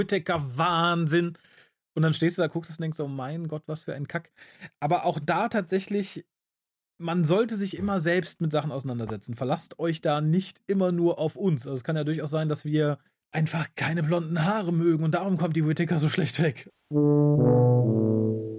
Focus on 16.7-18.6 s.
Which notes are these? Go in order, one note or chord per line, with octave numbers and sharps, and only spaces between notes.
D3
B2
A2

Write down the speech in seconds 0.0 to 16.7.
Whittaker, Wahnsinn. Und dann stehst du da, guckst es und denkst, oh mein Gott, was für ein Kack. Aber auch da tatsächlich man sollte sich immer selbst mit Sachen auseinandersetzen. Verlasst euch da nicht immer nur auf uns. Also es kann ja durchaus sein, dass wir einfach keine blonden Haare mögen und darum kommt die Whittaker so schlecht weg.